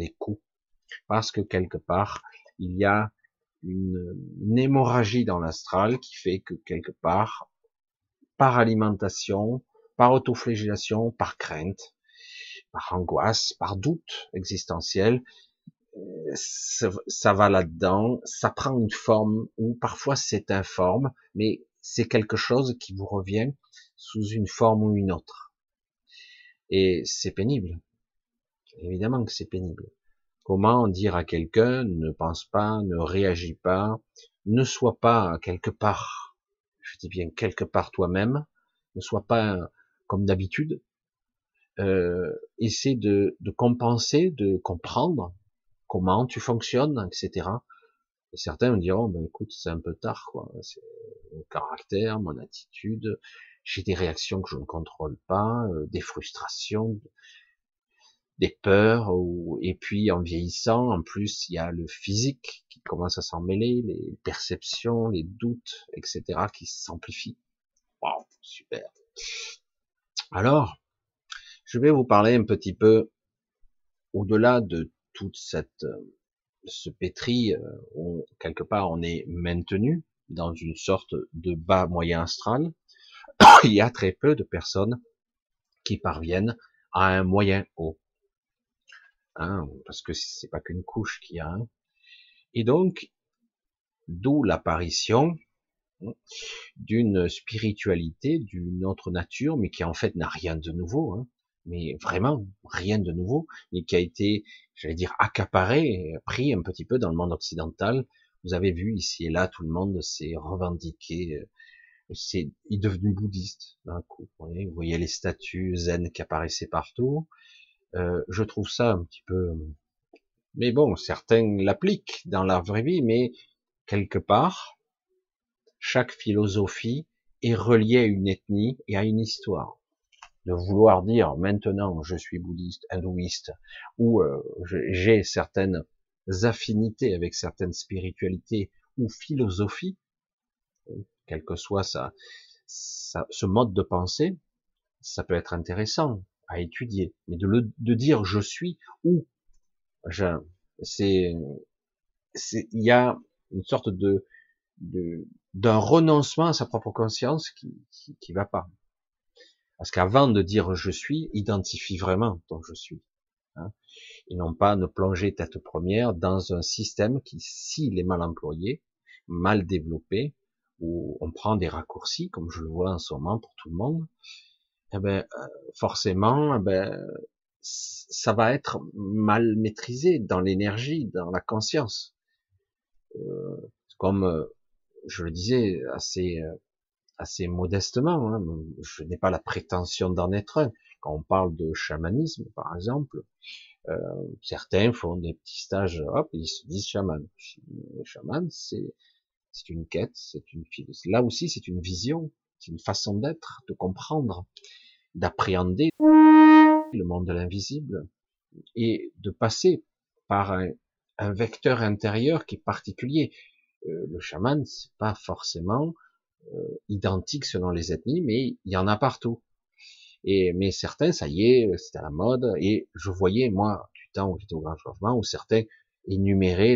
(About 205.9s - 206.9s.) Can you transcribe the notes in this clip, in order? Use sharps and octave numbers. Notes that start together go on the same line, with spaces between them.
D#4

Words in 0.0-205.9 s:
les coups. Parce que quelque part, il y a une, une hémorragie dans l'astral qui fait que quelque part, par alimentation, par autoflagellation, par crainte, par angoisse, par doute existentiel, ça, va là-dedans, ça prend une forme ou parfois c'est informe, mais c'est quelque chose qui vous revient sous une forme ou une autre. Et c'est pénible. Évidemment que c'est pénible. Comment dire à quelqu'un ne pense pas, ne réagit pas, ne sois pas quelque part, je dis bien quelque part toi-même, ne sois pas comme d'habitude, euh, essaie de, de, compenser, de comprendre comment tu fonctionnes, etc. Et certains me diront, ben écoute, c'est un peu tard, quoi. C'est mon caractère, mon attitude, j'ai des réactions que je ne contrôle pas, euh, des frustrations, des peurs, ou, et puis en vieillissant, en plus, il y a le physique qui commence à s'en mêler, les perceptions, les doutes, etc., qui s'amplifient. Wow, super. Alors, je vais vous parler un petit peu au-delà de toute cette ce pétri euh, où quelque part on est maintenu dans une sorte de bas moyen astral. Il y a très peu de personnes qui parviennent à un moyen haut. Hein, parce que c'est pas qu'une couche qu'il y a. Hein. Et donc, d'où l'apparition hein, d'une spiritualité, d'une autre nature, mais qui en fait n'a rien de nouveau, hein, mais vraiment rien de nouveau, mais qui a été, j'allais dire, accaparé, pris un petit peu dans le monde occidental. Vous avez vu ici et là, tout le monde s'est revendiqué, euh, c'est est devenu bouddhiste d'un coup. Vous voyez, vous voyez les statues zen qui apparaissaient partout. Euh, je trouve ça un petit peu... Mais bon, certains l'appliquent dans la vraie vie, mais quelque part, chaque philosophie est reliée à une ethnie et à une histoire. De vouloir dire maintenant je suis bouddhiste, hindouiste, ou euh, j'ai certaines affinités avec certaines spiritualités ou philosophies, quel que soit ce mode de pensée, ça peut être intéressant à étudier, mais de, le, de dire je suis ou c'est il y a une sorte de d'un renoncement à sa propre conscience qui, qui, qui va pas. Parce qu'avant de dire je suis, identifie vraiment ton je suis. Hein, et non pas ne plonger tête première dans un système qui, s'il est mal employé, mal développé, où on prend des raccourcis, comme je le vois en ce moment pour tout le monde, eh ben, euh, forcément, eh ben, ça va être mal maîtrisé dans l'énergie, dans la conscience. Euh, comme euh, je le disais assez euh, assez modestement, hein, je n'ai pas la prétention d'en être un. Quand on parle de chamanisme, par exemple, euh, certains font des petits stages, hop, ils se disent chaman. Le chaman, c'est c'est une quête, c'est une là aussi c'est une vision, c'est une façon d'être, de comprendre, d'appréhender